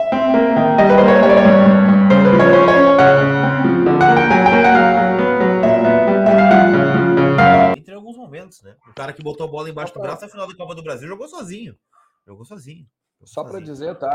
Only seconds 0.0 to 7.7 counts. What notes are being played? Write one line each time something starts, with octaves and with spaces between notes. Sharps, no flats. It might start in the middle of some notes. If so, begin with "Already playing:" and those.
Already playing: E5
C4
A#3
D#3
G3 D#5
B4
A#3 C5
C#5
G3 C#5
D5
C#5
G2
G2
G2
C#3 C5
B4
F3
C#5
C#4 C5
C#5
C#4
C#3 F#5
C#3
C4
F3
D3
F#5
A#3
G5
F#3 G#5
G5
A#3
F#5
F#3 F5
F#3
B3
F#3
A#2 E5
B3
G3
G3 E5
F5
F3 F#5
C#3
F3
C#3
F#2 F5
E5